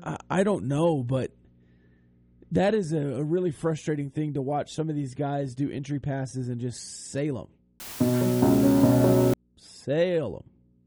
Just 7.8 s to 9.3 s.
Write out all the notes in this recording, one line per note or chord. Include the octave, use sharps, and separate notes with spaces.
B2
F#3
C#2
C#4
B2
F#3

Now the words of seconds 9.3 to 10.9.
sail them